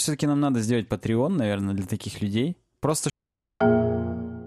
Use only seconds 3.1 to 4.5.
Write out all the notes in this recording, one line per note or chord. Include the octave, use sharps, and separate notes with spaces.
F2 A#2 A#3 G#4 E5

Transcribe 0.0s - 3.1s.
все-таки нам надо сделать Patreon, наверное, для таких людей. Просто